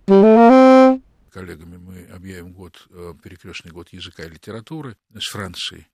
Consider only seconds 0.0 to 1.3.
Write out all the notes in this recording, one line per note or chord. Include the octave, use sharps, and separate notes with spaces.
G3
A3
A#3
C4